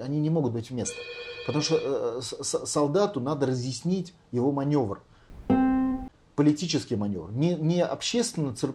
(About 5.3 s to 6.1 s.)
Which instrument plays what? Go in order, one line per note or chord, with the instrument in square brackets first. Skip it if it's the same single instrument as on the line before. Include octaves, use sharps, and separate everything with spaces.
[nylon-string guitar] C4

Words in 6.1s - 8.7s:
Политический маневр. Не, не общественно,